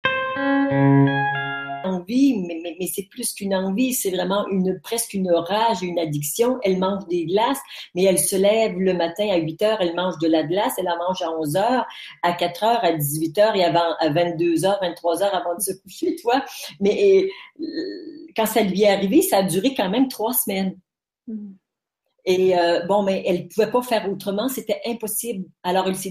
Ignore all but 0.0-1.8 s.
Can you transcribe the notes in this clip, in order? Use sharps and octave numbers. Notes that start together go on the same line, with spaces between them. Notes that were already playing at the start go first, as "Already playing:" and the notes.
C5
C#4
C#3
G#5
F5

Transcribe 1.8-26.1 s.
envie, mais, c'est plus qu'une envie, c'est vraiment une presque une rage, une addiction. Elle mange des glaces, mais elle se lève le matin à 8 heures, elle mange de la glace, elle la mange à 11 heures, à 4 heures, à 18 heures et avant, à 22 heures, 23 heures avant de se coucher, toi. Mais euh, quand ça lui est arrivé, ça a duré quand même trois semaines. Mm. Et euh, bon, mais elle pouvait pas faire autrement, c'était impossible. Alors elle s'est